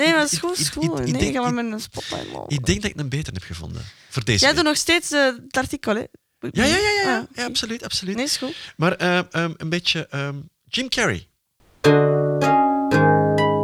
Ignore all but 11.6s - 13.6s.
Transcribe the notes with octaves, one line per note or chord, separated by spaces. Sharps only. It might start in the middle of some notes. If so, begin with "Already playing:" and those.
D3 F#4 D#5 C6
C#4 C#5 D#5 F5
G#2 D#3 G#3
B5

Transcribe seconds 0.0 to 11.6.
Nee, maar dat is ik- goed, is ik- goed. ik- ik Nee, denk- gaan we ik- met een spotlight lopen. Ik denk dat ik een beter heb gevonden. Voor deze Jij doet nog steeds eh, het artikel, hè? Ja, ja, ja, ja, ja. Ah, absoluut, absoluut. Nee, is goed. Maar eh, ehm, een beetje ehm, Jim Carrey.